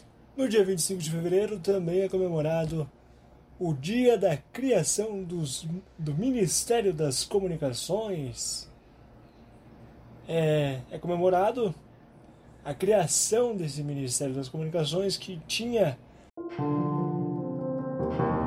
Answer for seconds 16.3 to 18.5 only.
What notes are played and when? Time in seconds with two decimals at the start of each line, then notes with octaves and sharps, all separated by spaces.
16.37 F4
16.58 D3
16.78 F3
16.98 F3
17.19 D3
17.38 C4
17.59 C4
17.79 C4
17.99 D#2
18.19 D#2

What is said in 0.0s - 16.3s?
No dia 25 de fevereiro também é comemorado o dia da criação dos, do Ministério das Comunicações é, é comemorado a criação desse Ministério das Comunicações que tinha